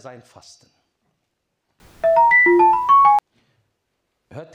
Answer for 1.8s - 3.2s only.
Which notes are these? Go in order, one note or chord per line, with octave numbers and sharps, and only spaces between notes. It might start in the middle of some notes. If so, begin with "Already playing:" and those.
E5
A#5
B6
F4
A5
B5
C#6
G#5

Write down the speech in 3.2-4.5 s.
Hört